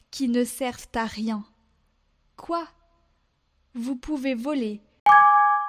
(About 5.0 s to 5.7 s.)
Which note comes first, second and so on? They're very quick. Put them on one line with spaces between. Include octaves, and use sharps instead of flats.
G#5 D6 G#6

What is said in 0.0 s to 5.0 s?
qui ne servent à rien. Quoi? Vous pouvez voler,